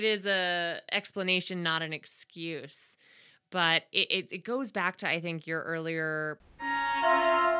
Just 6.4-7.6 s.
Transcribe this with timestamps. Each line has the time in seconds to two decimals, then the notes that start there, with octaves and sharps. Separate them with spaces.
6.61 C#4 A#5
7.03 F4 E5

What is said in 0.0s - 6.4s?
is a explanation not an excuse but it, it, it goes back to i think your earlier